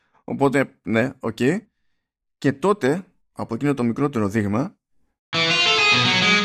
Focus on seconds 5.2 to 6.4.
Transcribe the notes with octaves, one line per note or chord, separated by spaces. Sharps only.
E3
F4
A4
G#4
B2
F#3
G#3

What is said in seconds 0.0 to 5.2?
Οπότε, ναι, OK. Okay. Και τότε, από εκείνο το μικρότερο δείγμα,